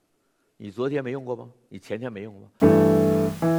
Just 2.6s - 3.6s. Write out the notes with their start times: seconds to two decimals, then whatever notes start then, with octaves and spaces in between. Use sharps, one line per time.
2.62 G2 E3 A3
3.42 E3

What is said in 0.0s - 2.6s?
你昨天没用过吗？你前天没用过吗？